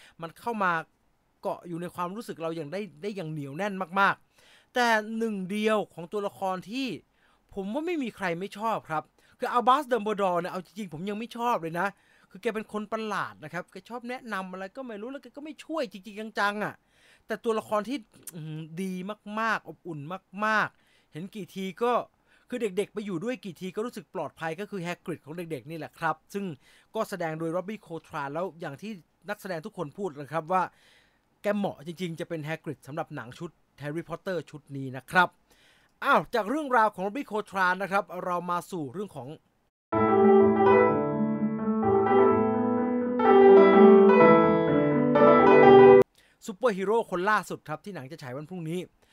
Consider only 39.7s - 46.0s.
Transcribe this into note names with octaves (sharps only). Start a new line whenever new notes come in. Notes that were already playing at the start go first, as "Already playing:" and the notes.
A2 E4 A4
G4
A3
G4
A2 E4
G4
A2 B4
E4 A4
D3
A3
A3
A3
A2 G4
A4
B3 G4 B4
E4 A4
A2
B3
B3
B3
A4
B3 G4
G4
G3
E4
A3 G4
A3
B4
E3 E4 A4
E3
D3
B3
B3 A4 D5
E4 A4
D3 G4
B4
E4 A4
B2 G4
G4 B4
B2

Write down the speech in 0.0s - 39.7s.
มันเข้ามาเกาะอยู่ในความรู้สึกเราอย่างได้ได้อย่างเหนียวแน่นมากๆ แต่หนึ่งเดียวของตัวละครที่ผมว่าไม่มีใครไม่ชอบครับคืออัลบัส ดัมเบิลดอร์เนี่ยเอาจริงๆผมยังไม่ชอบเลยนะคือแกเป็นคนประหลาดนะครับแกชอบแนะนำอะไรก็ไม่รู้แล้วแกก็ไม่ช่วยจริงๆจังๆอะแต่ตัวละครที่ดีมากๆ อบอุ่นมากๆ เห็นกี่ทีก็คือเด็กๆ ไปอยู่ด้วยกี่ทีก็รู้สึกปลอดภัยก็คือแฮกริดของเด็กๆ นี่แหละครับ ซึ่งก็แสดงโดยร็อบบี้โคลเทรนแล้วอย่างที่นักแสดงทุกคนพูดนะครับว่าแกเหมาะจริงๆ จะเป็นแฮกริดสำหรับหนังชุดแฮร์รี่พอตเตอร์ชุดนี้นะครับอ้าว จากเรื่องราวของร็อบบี้โคลเทรนนะครับ เรามาสู่เรื่องของ